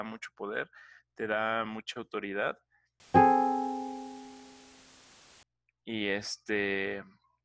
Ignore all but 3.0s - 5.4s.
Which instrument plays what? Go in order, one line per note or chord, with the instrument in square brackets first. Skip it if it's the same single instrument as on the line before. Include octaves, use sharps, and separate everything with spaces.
[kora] C4 G#4 A4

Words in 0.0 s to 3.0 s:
mucho poder, te da mucha autoridad.